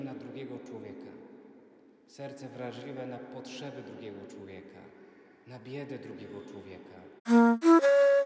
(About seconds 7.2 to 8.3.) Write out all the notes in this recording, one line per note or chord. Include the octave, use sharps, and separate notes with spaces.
A#3
E4
C#5